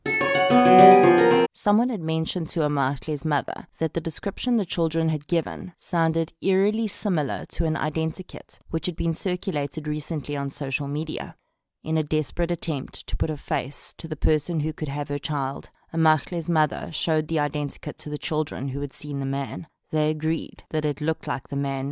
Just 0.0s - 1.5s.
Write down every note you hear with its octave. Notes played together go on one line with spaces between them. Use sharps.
A4
C#5
F#5
B3
F#3
G3
G#5
F3
A#4
C4